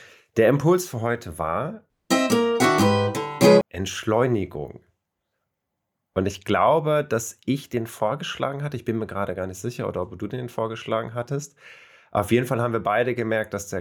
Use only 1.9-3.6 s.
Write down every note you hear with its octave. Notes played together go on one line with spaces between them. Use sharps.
C4 D#5 E5
A#3 A#4
D#3 D4 F#4 G#4 E5 F#5
G#2 G4 G#4 B4
D3
C#3 F3 G#3 F#4 G#4 B4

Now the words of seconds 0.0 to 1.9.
Der Impuls für heute war